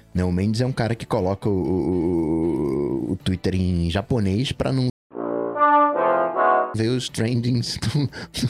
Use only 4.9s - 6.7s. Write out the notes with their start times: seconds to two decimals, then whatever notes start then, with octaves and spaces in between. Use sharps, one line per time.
5.14 A#1
5.55 D4
5.94 E2 A2 C3 E3 F3
6.35 G#3 B3 C#4 D#4 E4 F#4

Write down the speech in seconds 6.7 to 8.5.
ver os trendings do,